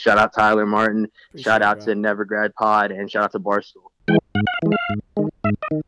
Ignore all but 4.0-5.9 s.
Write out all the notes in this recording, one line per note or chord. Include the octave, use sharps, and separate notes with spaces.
E3 G#3 G5
G#2 F#5
F#5
F5
E3 G#3
F5
G#2
D#3 G#3
G#2 E5
D#5
D#3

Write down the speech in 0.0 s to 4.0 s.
Shout out Tyler Martin. Appreciate shout out bro. to Nevergrad Pod, and shout out to Barstool.